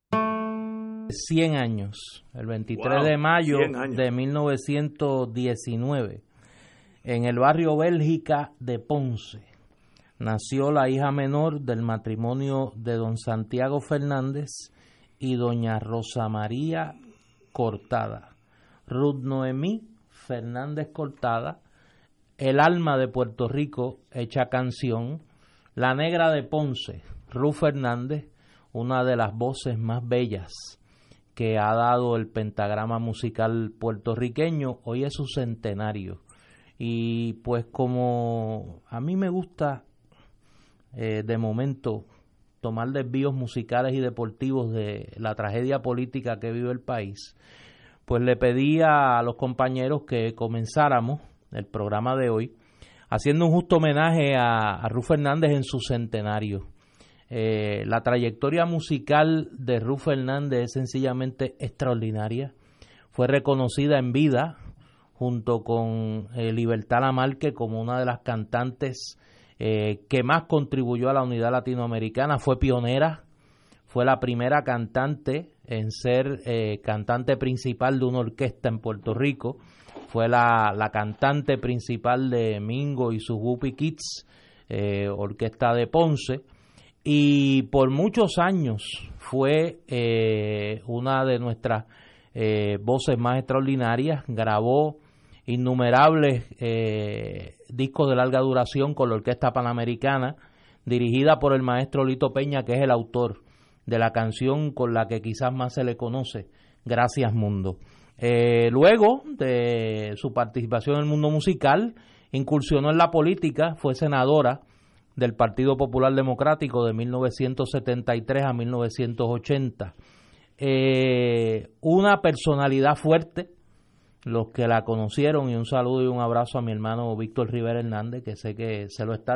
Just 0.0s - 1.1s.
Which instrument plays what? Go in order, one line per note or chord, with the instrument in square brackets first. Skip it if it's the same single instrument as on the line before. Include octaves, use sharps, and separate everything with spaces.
[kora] A3